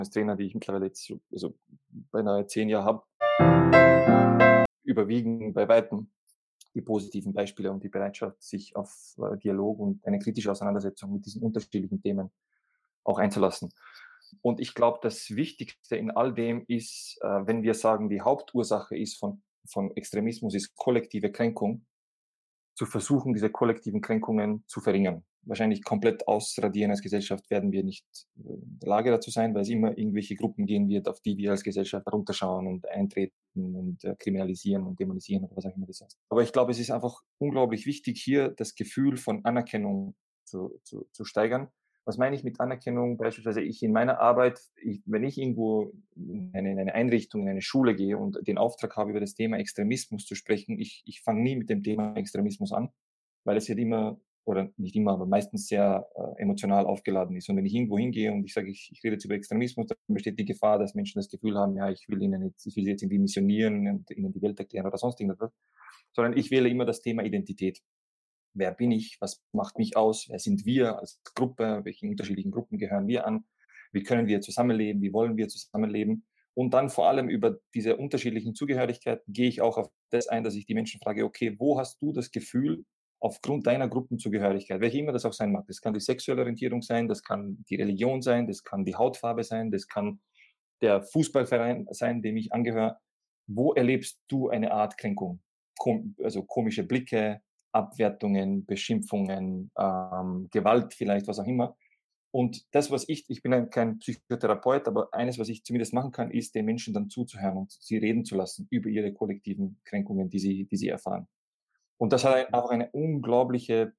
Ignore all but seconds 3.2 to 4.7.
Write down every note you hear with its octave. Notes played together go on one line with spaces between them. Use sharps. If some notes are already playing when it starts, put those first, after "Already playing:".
Already playing: D5 F5
F2 C3 E3
C5 E5
A#2 G3 C4
C5 E5